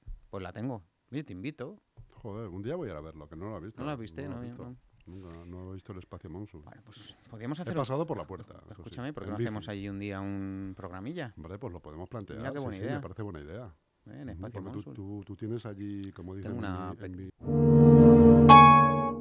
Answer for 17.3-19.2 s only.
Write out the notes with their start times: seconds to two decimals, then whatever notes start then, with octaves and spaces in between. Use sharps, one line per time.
17.42 E2 D3 A#3
18.49 C#5 G#5 C#6